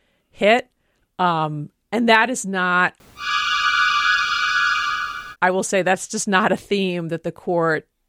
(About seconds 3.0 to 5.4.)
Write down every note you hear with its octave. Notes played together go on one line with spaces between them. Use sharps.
D6 D#6 F6 F#6 G#6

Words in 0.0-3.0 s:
hit, um, and that is not.